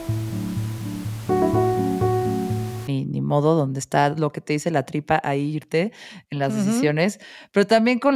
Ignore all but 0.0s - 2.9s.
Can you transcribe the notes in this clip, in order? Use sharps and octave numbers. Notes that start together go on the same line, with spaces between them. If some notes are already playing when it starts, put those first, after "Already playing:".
Already playing: E4
A2
F#3 A3 D4
A2
F#3 A3 D4
A2
F#3 A3 D4 F#4
E4
A2 F#4
F#3 A3 C#4
A2 F#4
F#3 A3 C#4
A2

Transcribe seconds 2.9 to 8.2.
y ni modo, donde está lo que te dice la tripa, ahí irte en las decisiones, pero también con